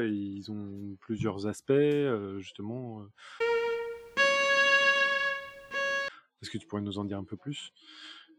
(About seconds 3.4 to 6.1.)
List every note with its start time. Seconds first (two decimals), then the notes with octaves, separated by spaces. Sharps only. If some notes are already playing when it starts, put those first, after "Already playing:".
Already playing: A#4
4.18 C#5
5.72 C#5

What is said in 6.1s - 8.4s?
Est-ce que tu pourrais nous en dire un peu plus?